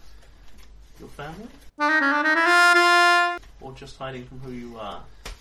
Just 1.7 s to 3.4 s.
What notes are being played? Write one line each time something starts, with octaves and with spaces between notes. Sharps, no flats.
D4
D#4
C#4
D4
D#4
E4
F4
F4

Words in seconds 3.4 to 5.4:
Or just hiding from who you are?